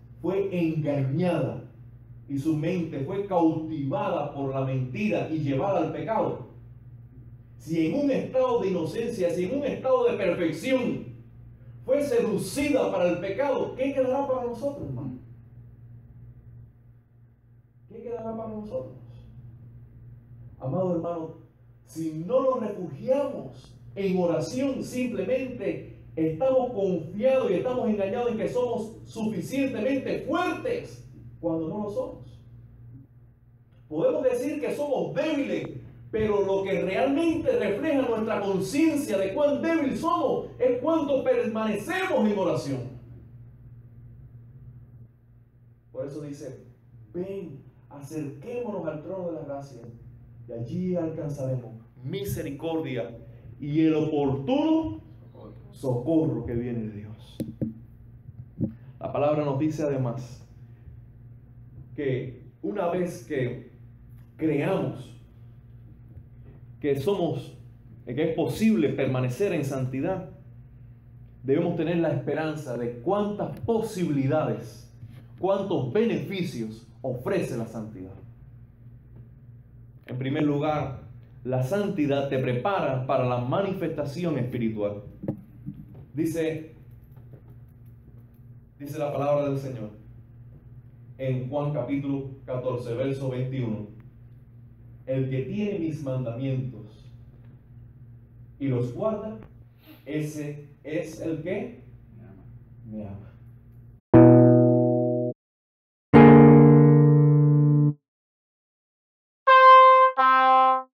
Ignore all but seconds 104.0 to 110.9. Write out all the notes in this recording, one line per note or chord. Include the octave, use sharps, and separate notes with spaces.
B2 E4
D3 A#3 G#4
C5
C4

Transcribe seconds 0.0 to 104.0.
fue engañada y su mente fue cautivada por la mentira y llevada al pecado, si en un estado de inocencia, si en un estado de perfección fue seducida para el pecado, ¿qué quedará para nosotros, hermano? ¿Qué quedará para nosotros? Amado hermano, si no nos refugiamos en oración, simplemente estamos confiados y estamos engañados en que somos suficientemente fuertes cuando no lo somos. Podemos decir que somos débiles pero lo que realmente refleja nuestra conciencia de cuán débil somos es cuánto permanecemos en oración. Por eso dice, ven, acerquémonos al trono de la gracia y allí alcanzaremos misericordia y el oportuno socorro que viene de Dios. La palabra nos dice además que una vez que creamos que somos, que es posible permanecer en santidad, debemos tener la esperanza de cuántas posibilidades, cuántos beneficios ofrece la santidad. En primer lugar, la santidad te prepara para la manifestación espiritual. Dice, dice la palabra del Señor en Juan capítulo 14, verso 21 el que tiene mis mandamientos y los guarda, ese es el que me ama.